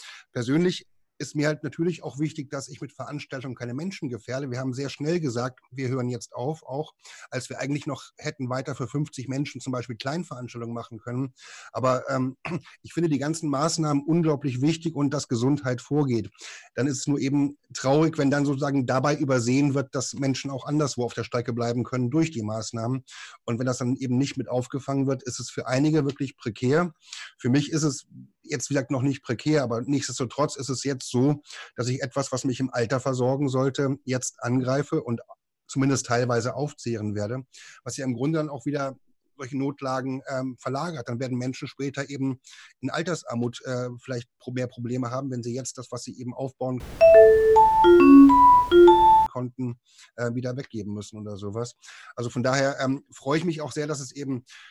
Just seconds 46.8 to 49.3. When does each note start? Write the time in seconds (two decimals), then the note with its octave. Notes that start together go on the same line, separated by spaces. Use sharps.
47.01 E5
47.14 A4
47.56 A5
47.84 F4
48.00 C#4
48.29 B5
48.72 F4
48.87 A5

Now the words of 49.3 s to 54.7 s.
konnten, äh, wieder weggeben müssen oder sowas. Also von daher ähm, freue ich mich auch sehr, dass es eben